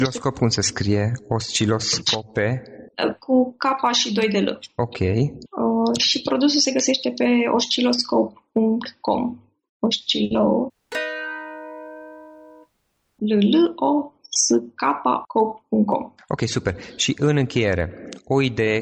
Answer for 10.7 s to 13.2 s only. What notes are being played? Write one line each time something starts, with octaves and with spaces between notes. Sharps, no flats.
D#4 B4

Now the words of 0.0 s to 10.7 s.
Osciloscop cum se scrie? Osciloscope? Cu K și 2 de L. Ok. Uh, și produsul se găsește pe osciloscop.com Oscilo,